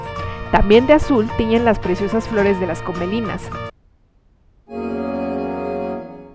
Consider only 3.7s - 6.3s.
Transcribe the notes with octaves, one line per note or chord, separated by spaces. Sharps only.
E2 F#3 A#3 C#4 G#4 G#5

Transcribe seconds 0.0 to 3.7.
También de azul tiñen las preciosas flores de las comelinas,